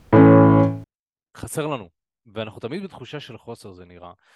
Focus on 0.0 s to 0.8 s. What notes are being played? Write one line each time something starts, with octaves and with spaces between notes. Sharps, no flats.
A2 E3 C#4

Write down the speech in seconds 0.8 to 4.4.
חסר לנו, ואנחנו תמיד בתחושה של חוסר זה נראה.